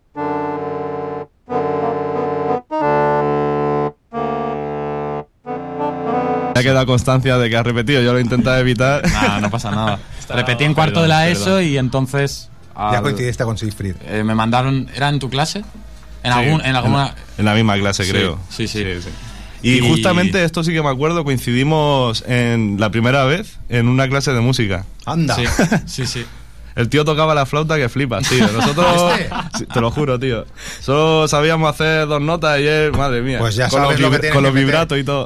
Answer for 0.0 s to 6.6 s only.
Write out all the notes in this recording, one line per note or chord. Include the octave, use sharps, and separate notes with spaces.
F#2 D3 D4
F#2 D3 B3
A#3
B3
B3
D#4
D2 D3 D4
D2 D3 A#3
F2 D3 B3
D4
A#3
B3